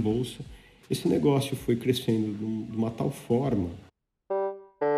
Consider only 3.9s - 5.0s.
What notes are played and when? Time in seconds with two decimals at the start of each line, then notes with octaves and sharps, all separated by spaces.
4.30 G3
4.81 D3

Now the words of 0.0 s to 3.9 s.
bolsa esse negócio foi crescendo de uma tal forma